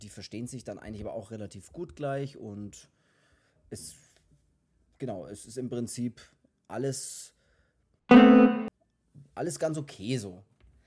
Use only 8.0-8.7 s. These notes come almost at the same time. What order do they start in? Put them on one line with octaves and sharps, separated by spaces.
B3 A3 C4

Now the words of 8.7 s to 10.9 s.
alles ganz okay so.